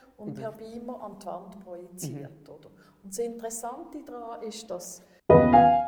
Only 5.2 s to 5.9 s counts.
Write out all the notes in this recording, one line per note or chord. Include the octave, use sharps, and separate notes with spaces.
D#2 C#3 F3 B3 B4 D#5
F5 G#5